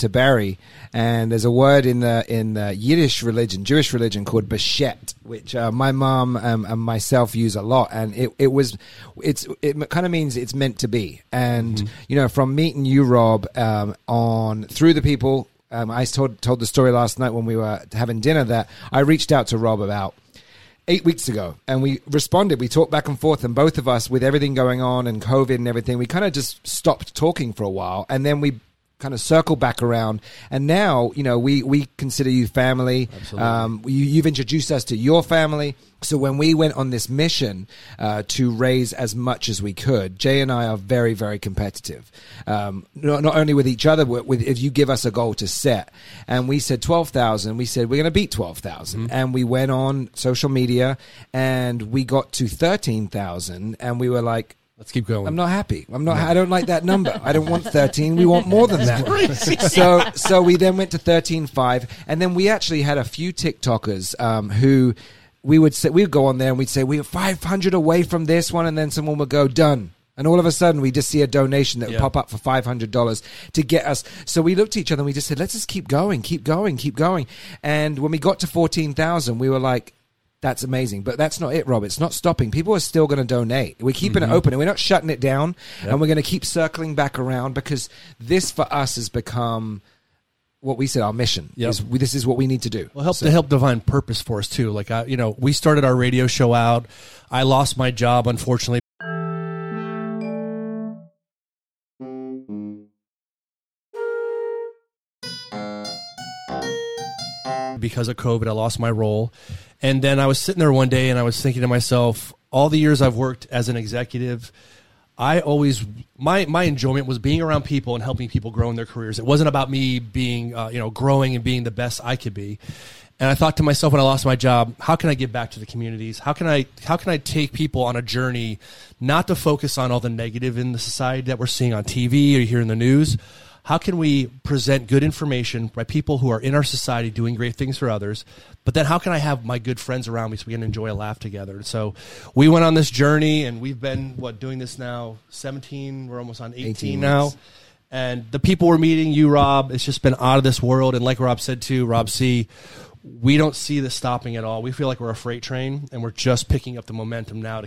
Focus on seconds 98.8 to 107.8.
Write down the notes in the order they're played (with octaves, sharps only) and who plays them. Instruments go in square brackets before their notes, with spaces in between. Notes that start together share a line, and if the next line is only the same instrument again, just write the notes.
[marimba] E3 [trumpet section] G4 A4
[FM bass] A3
[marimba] D5 G#5
[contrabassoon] C3
G#2
[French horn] G#4 [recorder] A#4
[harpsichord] B4
G#2
F5
F#5
C2
A#4
G5
F5
C3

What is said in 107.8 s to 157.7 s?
because of COVID. I lost my role, and then I was sitting there one day and I was thinking to myself, all the years I've worked as an executive, I always my my enjoyment was being around people and helping people grow in their careers. It wasn't about me being uh, you know growing and being the best I could be. And I thought to myself when I lost my job, how can I give back to the communities? How can I how can I take people on a journey, not to focus on all the negative in the society that we're seeing on TV or you hear in the news. How can we present good information by people who are in our society doing great things for others? But then how can I have my good friends around me so we can enjoy a laugh together? And so we went on this journey and we've been what doing this now 17, we're almost on 18, 18 now. And the people we're meeting, you, Rob, it's just been out of this world. And like Rob said too, Rob C, we don't see this stopping at all. We feel like we're a freight train, and we're just picking up the momentum now to